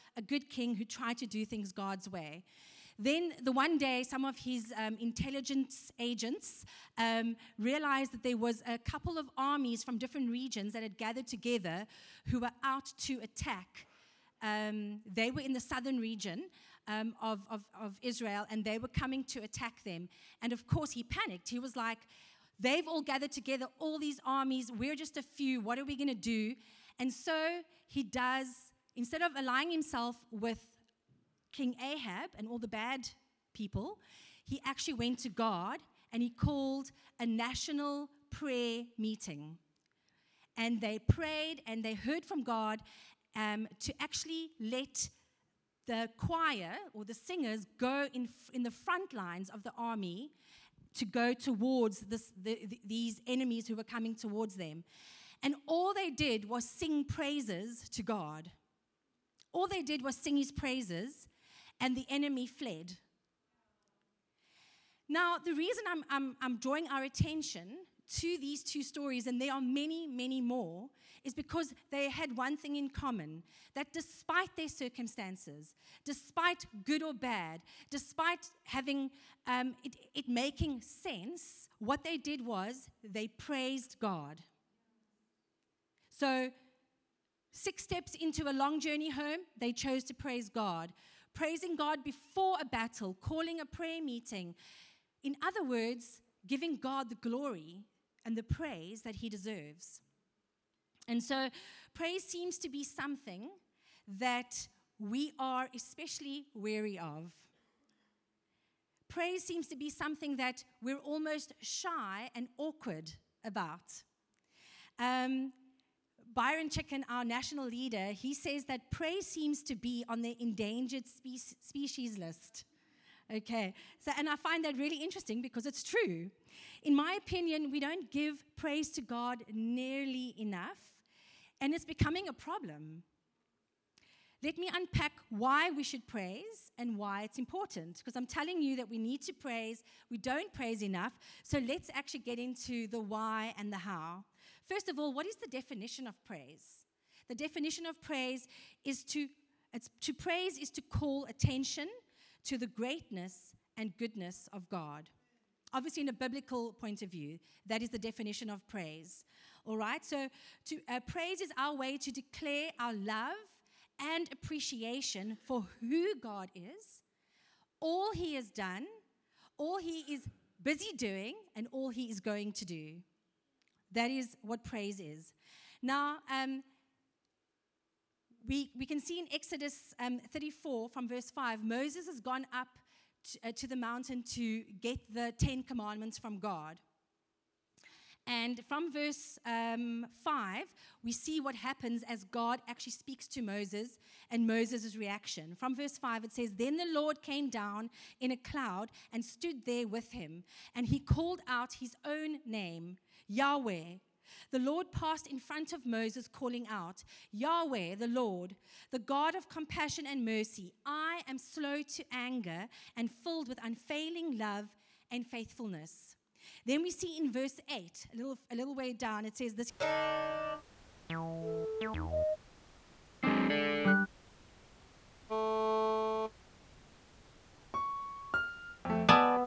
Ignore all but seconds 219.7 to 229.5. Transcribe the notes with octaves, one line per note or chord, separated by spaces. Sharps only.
D3 D4 D#4
E3
A4
A3
E2 D#4
D#5
F#3 G#3 C4 D4
A4 D5
G3 F#6
A3
C#6
F6
F2 A3
B3 D5 G#5 A5 B5 E6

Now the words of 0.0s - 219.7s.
a good king who tried to do things God's way. Then, the one day, some of his um, intelligence agents um, realized that there was a couple of armies from different regions that had gathered together who were out to attack. Um, they were in the southern region um, of, of, of Israel, and they were coming to attack them. And of course, he panicked. He was like, They've all gathered together, all these armies. We're just a few. What are we going to do? And so he does, instead of allying himself with King Ahab and all the bad people, he actually went to God and he called a national prayer meeting. And they prayed and they heard from God um, to actually let the choir or the singers go in, in the front lines of the army to go towards this, the, the, these enemies who were coming towards them. And all they did was sing praises to God. All they did was sing his praises, and the enemy fled. Now, the reason I'm, I'm, I'm drawing our attention to these two stories, and there are many, many more, is because they had one thing in common that despite their circumstances, despite good or bad, despite having um, it, it making sense, what they did was they praised God. So, six steps into a long journey home, they chose to praise God. Praising God before a battle, calling a prayer meeting. In other words, giving God the glory and the praise that He deserves. And so, praise seems to be something that we are especially wary of. Praise seems to be something that we're almost shy and awkward about. Um, Byron Chicken, our national leader, he says that praise seems to be on the endangered spe- species list. Okay, so and I find that really interesting because it's true. In my opinion, we don't give praise to God nearly enough, and it's becoming a problem. Let me unpack why we should praise and why it's important. Because I'm telling you that we need to praise, we don't praise enough. So let's actually get into the why and the how. First of all, what is the definition of praise? The definition of praise is to to praise is to call attention to the greatness and goodness of God. Obviously, in a biblical point of view, that is the definition of praise. All right, so to, uh, praise is our way to declare our love and appreciation for who God is, all He has done, all He is busy doing, and all He is going to do. That is what praise is. Now, um, we, we can see in Exodus um, 34 from verse 5, Moses has gone up to, uh, to the mountain to get the Ten Commandments from God. And from verse um, 5, we see what happens as God actually speaks to Moses and Moses' reaction. From verse 5, it says, Then the Lord came down in a cloud and stood there with him, and he called out his own name, Yahweh. The Lord passed in front of Moses, calling out, Yahweh, the Lord, the God of compassion and mercy, I am slow to anger and filled with unfailing love and faithfulness then we see in verse 8, a little, a little way down, it says, This